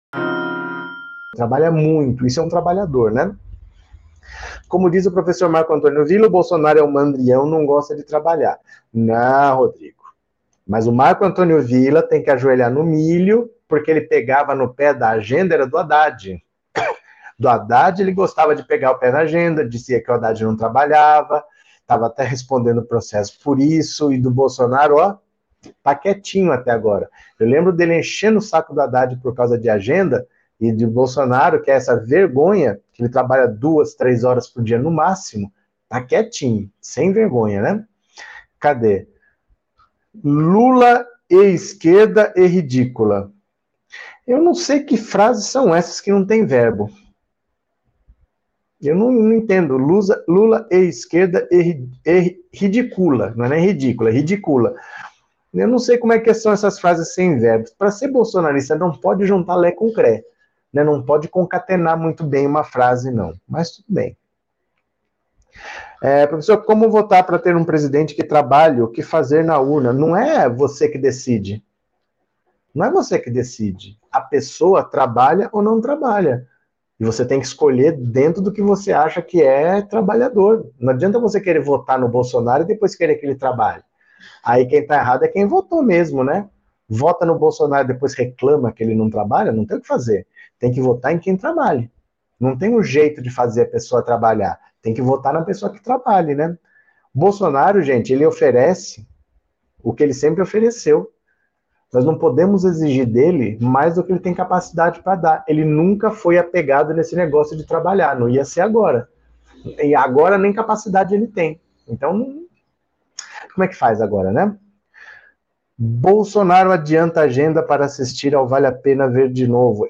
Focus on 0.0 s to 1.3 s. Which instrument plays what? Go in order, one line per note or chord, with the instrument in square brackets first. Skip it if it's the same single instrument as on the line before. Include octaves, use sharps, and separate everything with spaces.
[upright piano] C#3 F3 C4 D#4 F#4 [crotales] F6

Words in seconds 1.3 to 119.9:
Trabalha muito. Isso é um trabalhador, né? Como diz o professor Marco Antônio Vila, o Bolsonaro é um mandrião, não gosta de trabalhar. Não, Rodrigo. Mas o Marco Antônio Vila tem que ajoelhar no milho, porque ele pegava no pé da agenda, era do Haddad. Do Haddad, ele gostava de pegar o pé na agenda, dizia que o Haddad não trabalhava, estava até respondendo o processo por isso, e do Bolsonaro, ó, tá quietinho até agora. Eu lembro dele enchendo o saco do Haddad por causa de agenda, e de Bolsonaro, que é essa vergonha, que ele trabalha duas, três horas por dia no máximo, tá quietinho, sem vergonha, né? Cadê? Lula e esquerda e ridícula. Eu não sei que frases são essas que não tem verbo. Eu não, não entendo. Lula, Lula e esquerda e, e. Não é nem ridícula, é ridicula. Eu não sei como é que são essas frases sem verbos. Para ser bolsonarista, não pode juntar lé com cré né, não pode concatenar muito bem uma frase, não. Mas tudo bem. É, professor, como votar para ter um presidente que trabalhe, o que fazer na urna? Não é você que decide. Não é você que decide. A pessoa trabalha ou não trabalha. E você tem que escolher dentro do que você acha que é trabalhador. Não adianta você querer votar no Bolsonaro e depois querer que ele trabalhe. Aí quem está errado é quem votou mesmo, né? Vota no Bolsonaro depois reclama que ele não trabalha, não tem o que fazer. Tem que votar em quem trabalhe. Não tem um jeito de fazer a pessoa trabalhar. Tem que votar na pessoa que trabalhe, né? Bolsonaro, gente, ele oferece o que ele sempre ofereceu. Nós não podemos exigir dele mais do que ele tem capacidade para dar. Ele nunca foi apegado nesse negócio de trabalhar, não ia ser agora. E agora nem capacidade ele tem. Então, como é que faz agora, né? Bolsonaro adianta agenda para assistir ao Vale a Pena Ver de novo.